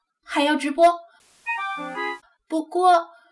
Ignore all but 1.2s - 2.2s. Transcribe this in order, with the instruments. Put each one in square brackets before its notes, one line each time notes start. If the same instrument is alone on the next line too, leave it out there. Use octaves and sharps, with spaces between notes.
[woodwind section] A#5 [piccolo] D#7
[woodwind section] G5 [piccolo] D6
[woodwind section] F3 C4 D4
[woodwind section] C#4 F4 G#4 [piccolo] B5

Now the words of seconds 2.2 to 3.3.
不过，